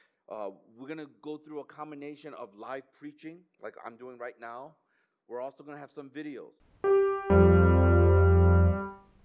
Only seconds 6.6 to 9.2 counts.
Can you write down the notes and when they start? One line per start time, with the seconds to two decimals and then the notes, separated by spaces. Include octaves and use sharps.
6.84 G4
7.30 F2 G3